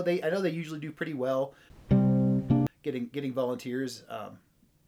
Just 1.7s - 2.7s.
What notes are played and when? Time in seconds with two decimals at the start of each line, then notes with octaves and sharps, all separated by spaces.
1.91 C3 G3 C4
2.50 C3 A#3 D4